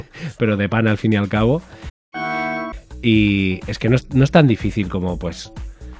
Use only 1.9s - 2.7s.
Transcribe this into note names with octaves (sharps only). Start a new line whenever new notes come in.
D#2 E4 F#5 C#6 F#6 G6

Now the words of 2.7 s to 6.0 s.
Y es que no es, no es tan difícil como, pues,